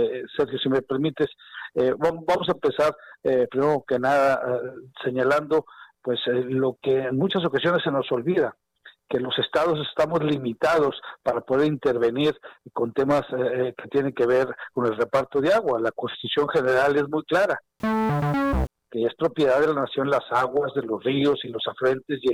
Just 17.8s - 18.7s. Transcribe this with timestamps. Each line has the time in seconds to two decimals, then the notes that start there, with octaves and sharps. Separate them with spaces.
17.83 A3
18.09 D3
18.22 D3
18.34 C#4
18.53 C2